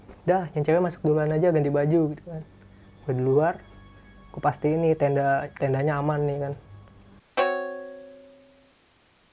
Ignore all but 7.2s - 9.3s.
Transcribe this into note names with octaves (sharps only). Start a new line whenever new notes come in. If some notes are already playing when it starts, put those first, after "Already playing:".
C4 F#4 C#5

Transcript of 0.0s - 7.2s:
Dah yang cewek masuk duluan aja ganti baju gitu kan. Gue di luar gue pasti ini tenda tendanya aman nih kan.